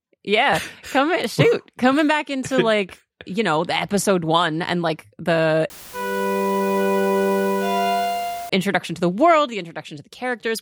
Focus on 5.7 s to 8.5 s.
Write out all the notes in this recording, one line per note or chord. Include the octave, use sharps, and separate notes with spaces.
G3 B4
F5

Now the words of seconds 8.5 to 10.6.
introduction to the world, the introduction to the characters.